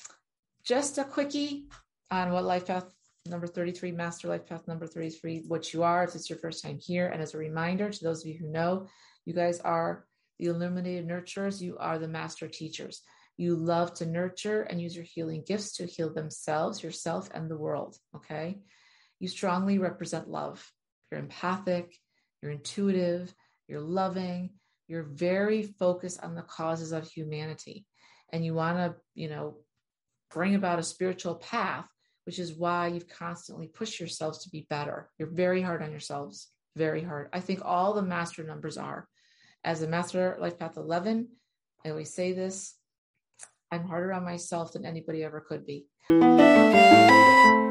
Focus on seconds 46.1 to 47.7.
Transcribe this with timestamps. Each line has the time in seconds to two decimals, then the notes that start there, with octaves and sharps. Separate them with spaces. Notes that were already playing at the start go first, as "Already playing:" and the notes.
Already playing: E3
46.21 B3
46.38 D4 E5
46.55 A3
46.73 G3 F5
46.91 A2
47.09 C4 B5
47.26 C4
47.44 A3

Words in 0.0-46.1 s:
just a quickie on what life path number 33, master life path number 33, what you are if it's your first time here. And as a reminder to those of you who know, you guys are the illuminated nurturers, you are the master teachers. You love to nurture and use your healing gifts to heal themselves, yourself, and the world. Okay. You strongly represent love. You're empathic, you're intuitive, you're loving, you're very focused on the causes of humanity and you want to, you know, bring about a spiritual path, which is why you've constantly pushed yourselves to be better. You're very hard on yourselves, very hard. I think all the master numbers are. As a master life path 11, I always say this I'm harder on myself than anybody ever could be.